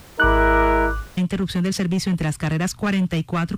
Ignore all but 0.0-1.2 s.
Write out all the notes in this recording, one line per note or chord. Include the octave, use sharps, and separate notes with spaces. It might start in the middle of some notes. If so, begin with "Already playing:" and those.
G#1 G#3 E4 A#4 D6 F#6